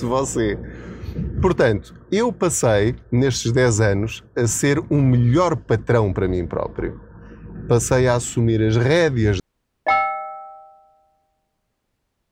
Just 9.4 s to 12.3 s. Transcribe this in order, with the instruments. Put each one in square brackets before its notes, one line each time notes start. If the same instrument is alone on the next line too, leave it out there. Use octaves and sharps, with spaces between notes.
[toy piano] D#5 G5 E6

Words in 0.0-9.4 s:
você. Portanto, eu passei, nestes 10 anos, a ser um melhor patrão para mim próprio. Passei a assumir as rédeas